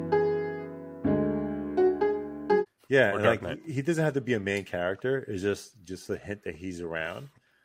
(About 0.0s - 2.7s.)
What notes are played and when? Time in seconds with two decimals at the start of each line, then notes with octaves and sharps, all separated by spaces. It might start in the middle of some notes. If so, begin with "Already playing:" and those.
Already playing: F#2 E3 B3
0.12 G#4
1.04 D2 D3 G#3
1.77 F#4
2.01 G#4
2.50 F#3 G#4